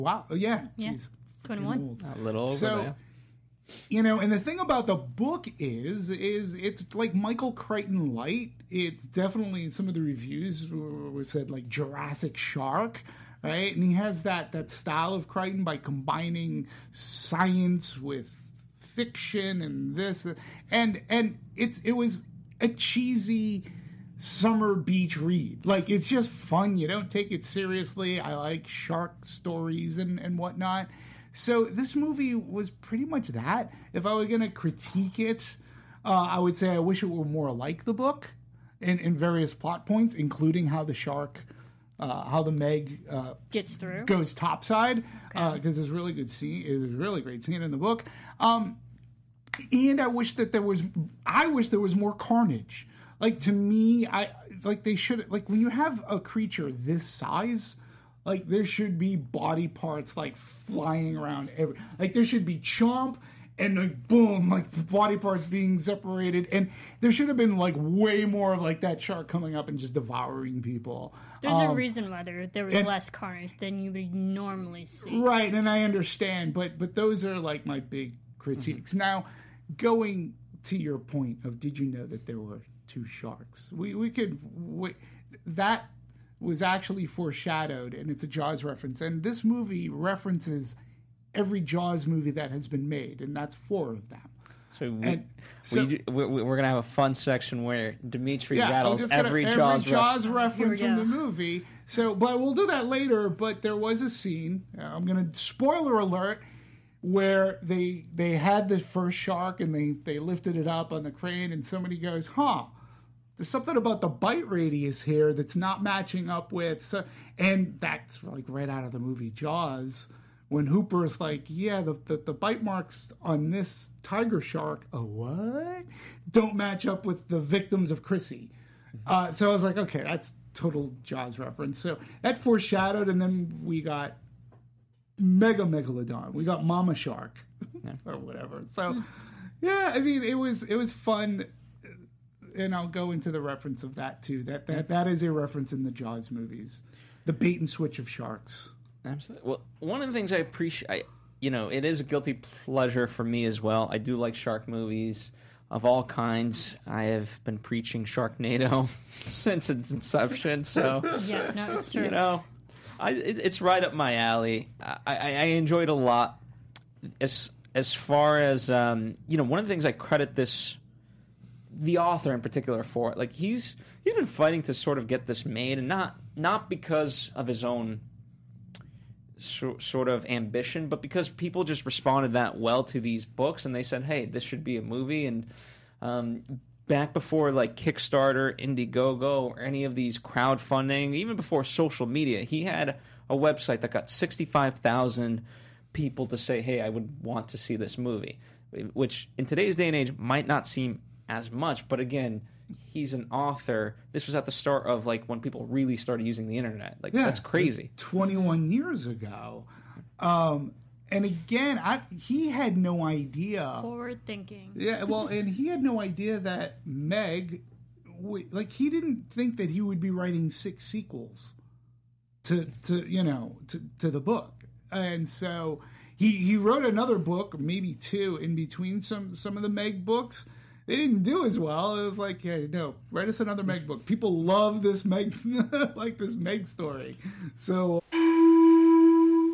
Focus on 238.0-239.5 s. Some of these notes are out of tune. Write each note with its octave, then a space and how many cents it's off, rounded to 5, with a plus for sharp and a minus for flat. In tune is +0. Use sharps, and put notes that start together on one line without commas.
E4 -5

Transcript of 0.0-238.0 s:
wow, oh, yeah, Yeah. geez, 21. old. A little over So, there. you know, and the thing about the book is, is it's like Michael Crichton light. It's definitely some of the reviews were, were said like Jurassic Shark, right? And he has that that style of Crichton by combining science with fiction and this and and it's it was a cheesy summer beach read. Like it's just fun. You don't take it seriously. I like shark stories and and whatnot. So this movie was pretty much that. If I were to critique it, uh, I would say I wish it were more like the book in, in various plot points, including how the shark, uh, how the Meg uh, Gets through. goes topside because there's really good scene. There's a really great scene in the book. Um, and I wish that there was. I wish there was more carnage. Like to me, I like they should like when you have a creature this size. Like there should be body parts like flying around every. Like there should be chomp and like boom, like the body parts being separated, and there should have been like way more of like that shark coming up and just devouring people. There's Um, a reason why there, there was and- less carnage than you would normally see. Right, and I understand, but but those are like my big critiques. Now, going to your point of did you know that there were two sharks? We we could we, that was actually foreshadowed, and it's a Jaws reference, and this movie references every Jaws movie that has been made, and that's four of them. So, we, And so- we, we, we're going to have a fun section where Dimitri I'm rattles just gonna- every Jaws reference. reference from the movie. So, but we'll do that later. But there was a scene. uh, I'm going to spoiler alert where they they had the first shark and they they lifted it up on the crane and somebody goes, "Huh." There's something about the bite radius here that's not matching up with so, and that's like right out of the movie Jaws when Hooper's like, yeah, the, the, the bite marks on this tiger shark, a what? Don't match up with the victims of Chrissy. Uh, so I was like, okay, that's total Jaws reference. So that foreshadowed, and then we got Mega Megalodon. We got Mama Shark or whatever. So yeah, I mean, it was it was fun, and I'll go into the reference of that too. That that that is a reference in the Jaws movies, the bait and switch of sharks. Absolutely. Well, one of the things I appreciate, I, you know, it is a guilty pleasure for me as well. I do like shark movies of all kinds. I have been preaching Sharknado since its inception, so Yeah, no, it's true. you know, I, it, it's right up my alley. I, I, I enjoyed it a lot. As as far as um, you know, one of the things I credit this the author in particular for like he's he's been fighting to sort of get this made, and not not because of his own sort of ambition, but because people just responded that well to these books, and they said, "Hey, this should be a movie." And um, back before like Kickstarter, Indiegogo, or any of these crowdfunding, even before social media, he had a website that got sixty-five thousand people to say, "Hey, I would want to see this movie," which in today's day and age might not seem as much, but again. He's an author. This was at the start of like when people really started using the internet. Like that's crazy. 21 years ago. Um, and again, I, he had no idea. Forward thinking. Yeah, well, and he had no idea that Meg, like, he didn't think that he would be writing six sequels to, to you know, to, to the book, and so he he wrote another book, maybe two, in between some some of the Meg books. They didn't do as well. It was like, yeah, no, write us another Meg book. People love this Meg, like this Meg story. So,